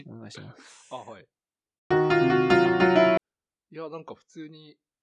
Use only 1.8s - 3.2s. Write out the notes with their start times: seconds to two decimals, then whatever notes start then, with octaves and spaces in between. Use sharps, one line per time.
1.90 D#3 F#4
2.10 F4
2.20 C3
2.30 F#4
2.50 F#3 F4
2.66 F4
2.80 F#3 F4
2.96 E4